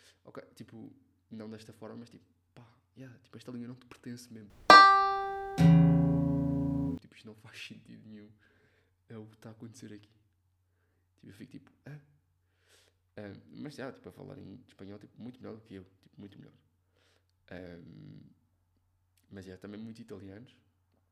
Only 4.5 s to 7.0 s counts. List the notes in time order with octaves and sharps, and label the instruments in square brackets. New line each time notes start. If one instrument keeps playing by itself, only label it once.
[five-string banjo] G4
[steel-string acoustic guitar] E2 C#3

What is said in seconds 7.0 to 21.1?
Tipo, isto não faz sentido nenhum. É o que está a acontecer aqui. Tipo, eu fico tipo, ah. Um, mas já, yeah, tipo, a falar em espanhol, tipo, muito melhor do que eu. Tipo, muito melhor. Um, mas é, yeah, também muito italianos.